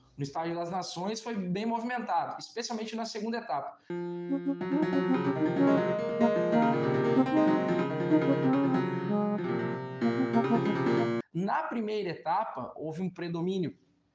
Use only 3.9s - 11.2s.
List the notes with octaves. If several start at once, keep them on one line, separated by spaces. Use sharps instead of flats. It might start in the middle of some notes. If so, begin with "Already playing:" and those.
Already playing: F3
C#4
C#4
F#3
F3 C#4
D#4
F#3
F#3 C#4
F3
C4
C#3
C3 C#4
D#3
D#4
F3
F#3 C#4
G#3
F#3
G#3
A#3
A#3
G#3 A#3
F3
D#3 A#3
C#3
A#2
C3
C3
A#3
A#3 C4
C4
D#4
G#3
F#3
F3
C#3
D#3
F3
D#3 D#4
C#3
C#4
D#3
C3 C4
C#3 C#4
F3
C4
F#3
G#3
F3
C3
A#2
C3
A#2 A#3
C4
C3 A#3
C#3
A#3
F3
C#3 G#3
C3
A#2
A#2 A#3